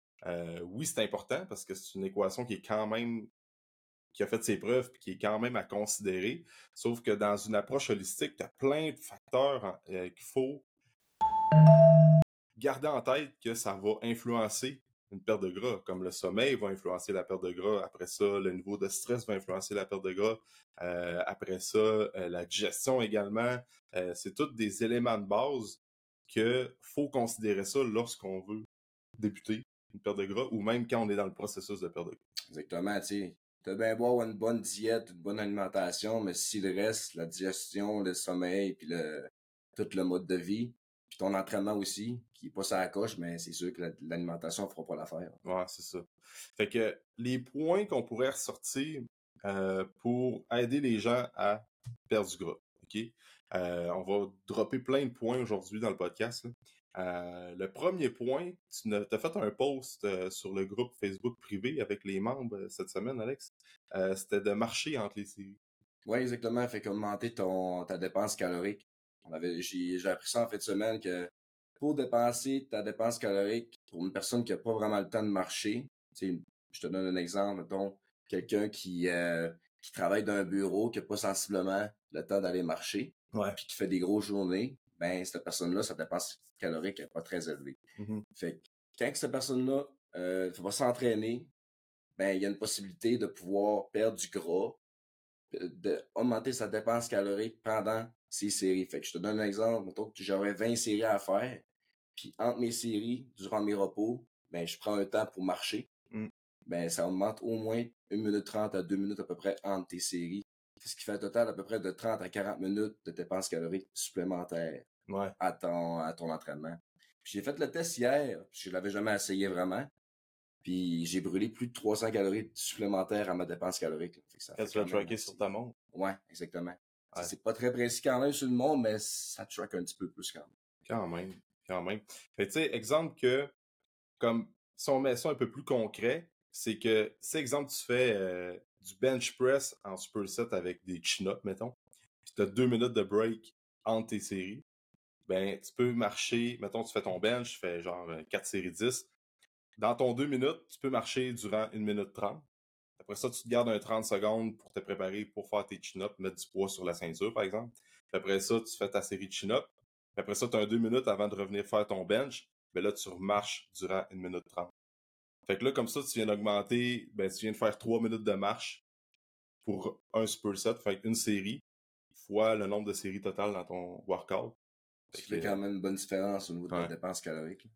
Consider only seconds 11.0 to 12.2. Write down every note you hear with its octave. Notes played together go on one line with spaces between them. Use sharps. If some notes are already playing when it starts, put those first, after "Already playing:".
A5
D#3
E5